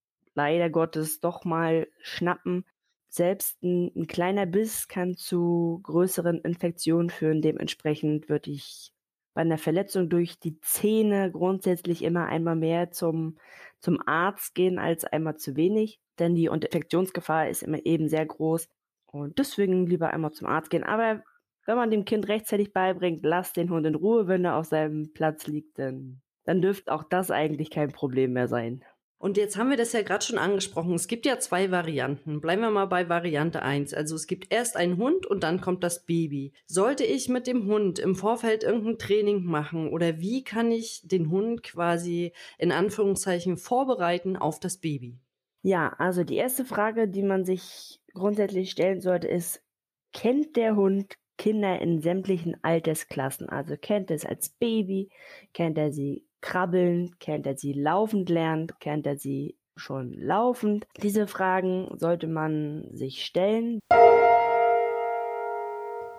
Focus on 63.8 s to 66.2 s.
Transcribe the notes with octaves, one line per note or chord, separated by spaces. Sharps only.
G#4 A#4 E5 F5